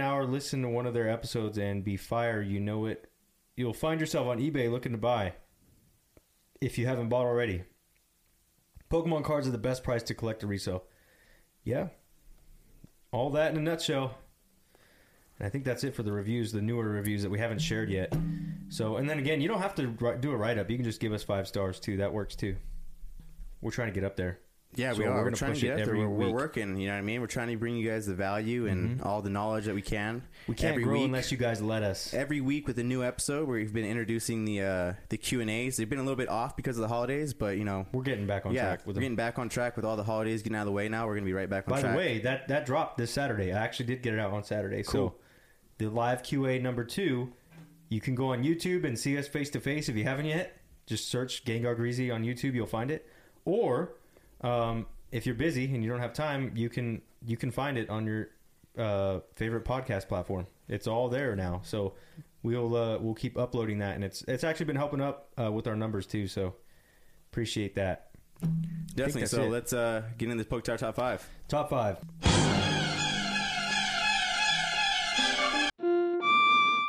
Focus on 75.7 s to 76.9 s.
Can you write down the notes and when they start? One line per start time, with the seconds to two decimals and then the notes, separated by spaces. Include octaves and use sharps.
75.81 F4
76.23 D6